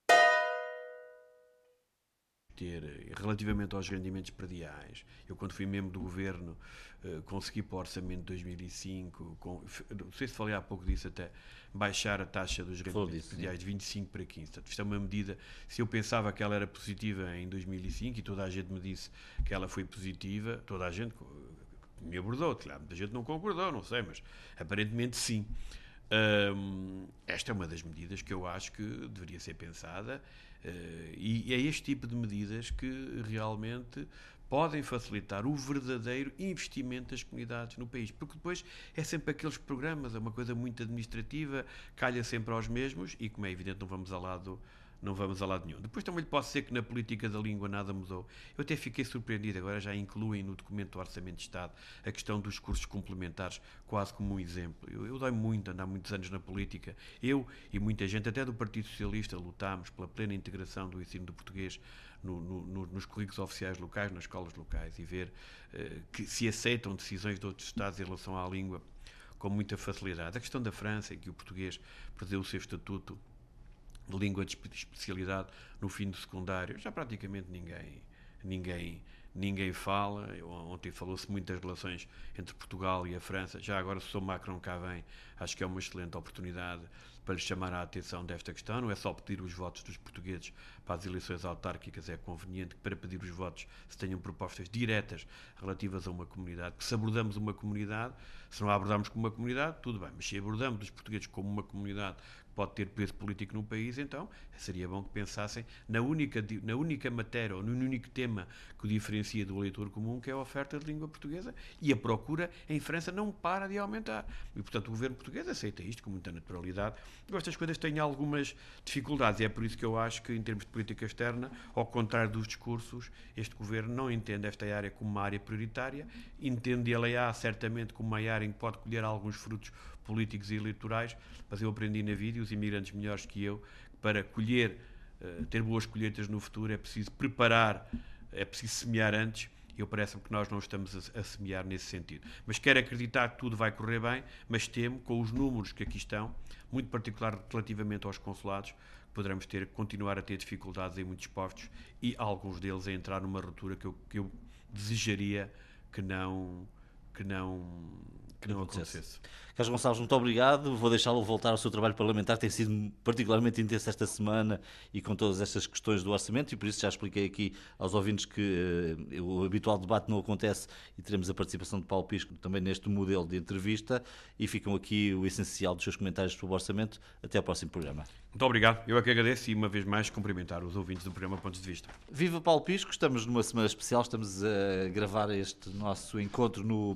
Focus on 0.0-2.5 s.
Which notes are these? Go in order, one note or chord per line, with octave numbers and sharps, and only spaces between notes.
B4 D#5 F5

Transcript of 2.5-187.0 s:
ter relativamente aos rendimentos prediais, eu quando fui membro do governo eh, consegui para o orçamento de 2005, com, não sei se falei há pouco disso até, baixar a taxa dos rendimentos disso, prediais sim. de 25 para 15. Portanto, isto é uma medida, se eu pensava que ela era positiva em 2005 e toda a gente me disse que ela foi positiva, toda a gente me abordou. Claro, muita gente não concordou, não sei, mas aparentemente sim. Um, esta é uma das medidas que eu acho que deveria ser pensada uh, e é este tipo de medidas que realmente podem facilitar o verdadeiro investimento das comunidades no país, porque depois é sempre aqueles programas, é uma coisa muito administrativa, calha sempre aos mesmos e, como é evidente, não vamos ao lado não vamos a lado nenhum. Depois também lhe posso dizer que na política da língua nada mudou. Eu até fiquei surpreendido, agora já incluem no documento do Orçamento de Estado a questão dos cursos complementares, quase como um exemplo. Eu, eu dói muito andar muitos anos na política. Eu e muita gente, até do Partido Socialista, lutámos pela plena integração do ensino do português no, no, nos currículos oficiais locais, nas escolas locais, e ver uh, que se aceitam decisões de outros Estados em relação à língua com muita facilidade. A questão da França, em que o português perdeu o seu estatuto de língua de especialidade no fim do secundário, já praticamente ninguém, ninguém, ninguém fala. Ontem falou-se muito das relações entre Portugal e a França. Já agora, se o Macron cá vem, acho que é uma excelente oportunidade para lhe chamar a atenção desta questão. Não é só pedir os votos dos portugueses para as eleições autárquicas, é conveniente que para pedir os votos se tenham propostas diretas relativas a uma comunidade. Se abordamos uma comunidade, se não a abordarmos como uma comunidade, tudo bem. Mas se abordamos os portugueses como uma comunidade pode ter peso político no país, então seria bom que pensassem na única, na única matéria ou no único tema que o diferencia do eleitor comum, que é a oferta de língua portuguesa, e a procura em França não para de aumentar. E, portanto, o governo português aceita isto com muita naturalidade. Estas coisas têm algumas dificuldades, e é por isso que eu acho que, em termos de política externa, ao contrário dos discursos, este governo não entende esta área como uma área prioritária, entende a LEA certamente como uma área em que pode colher alguns frutos políticos e eleitorais, mas eu aprendi na e os imigrantes melhores que eu, para colher, uh, ter boas colheitas no futuro, é preciso preparar, é preciso semear antes, eu parece-me que nós não estamos a, a, semear nesse sentido. Mas quero acreditar que tudo vai correr bem, mas temo, com os números que aqui estão, muito particular relativamente aos consulados, poderemos ter, continuar a ter dificuldades em muitos postos e alguns deles a entrar numa ruptura que eu, que eu desejaria que não que não, que não acontecesse. Carlos Gonçalves, muito obrigado. Vou deixá-lo voltar ao seu trabalho parlamentar. Tem sido particularmente intenso esta semana e com todas estas questões do orçamento, e por isso já expliquei aqui aos ouvintes que uh, o habitual debate não acontece e teremos a participação de Paulo Pisco também neste modelo de entrevista. E ficam aqui o essencial dos seus comentários sobre o orçamento. Até ao próximo programa. Muito obrigado. Eu é que agradeço e uma vez mais cumprimentar os ouvintes do programa Pontos de Vista. Viva Paulo Pisco, estamos numa semana especial, estamos a gravar este nosso encontro no